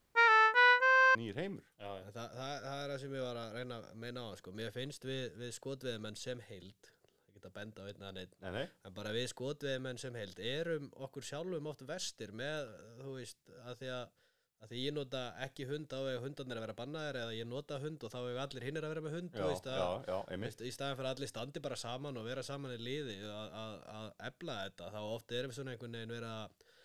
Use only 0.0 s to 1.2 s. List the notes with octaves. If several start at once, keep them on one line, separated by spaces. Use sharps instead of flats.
A#4
A4
B4
C5